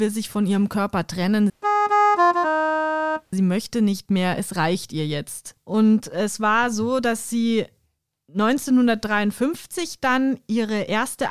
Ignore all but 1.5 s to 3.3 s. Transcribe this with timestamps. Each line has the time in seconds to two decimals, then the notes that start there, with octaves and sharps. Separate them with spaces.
1.63 G#4
1.90 G#4
2.17 F4
2.35 F4
2.43 D#4